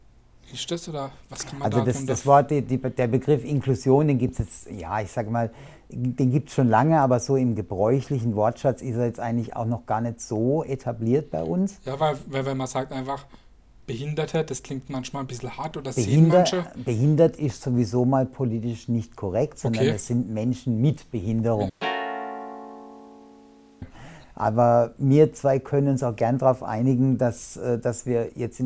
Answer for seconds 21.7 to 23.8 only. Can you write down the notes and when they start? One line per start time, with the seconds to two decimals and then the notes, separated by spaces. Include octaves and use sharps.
21.81 A3 C#4 F4 F#4 A#4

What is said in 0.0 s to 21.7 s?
ist das oder was kann man also da das, das Wort, die, die, der Begriff Inklusion, den gibt es jetzt, ja, ich sage mal, den gibt es schon lange, aber so im gebräuchlichen Wortschatz ist er jetzt eigentlich auch noch gar nicht so etabliert bei uns. Ja, weil, weil wenn man sagt einfach Behinderte, das klingt manchmal ein bisschen hart oder Behinder, sehen manche. Behindert ist sowieso mal politisch nicht korrekt, sondern okay. es sind Menschen mit Behinderung.